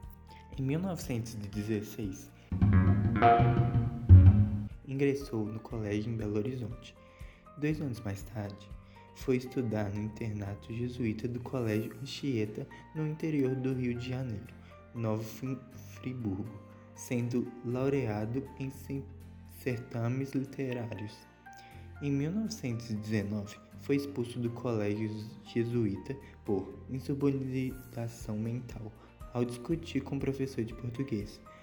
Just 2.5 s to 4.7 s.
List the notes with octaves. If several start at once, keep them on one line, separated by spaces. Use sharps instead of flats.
F#2
G#2
F#2
G#2
A#2
G#2
A#2
B2
B2
A#2
F#2
G#2